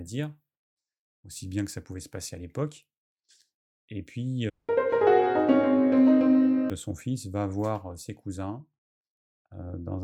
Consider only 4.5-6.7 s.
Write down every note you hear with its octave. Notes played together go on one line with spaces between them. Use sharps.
A#4
C5
A#4
G#4
F#4
D#4
C#4
C4
C4
D#4
C4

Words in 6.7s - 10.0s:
son fils va voir ses cousins dans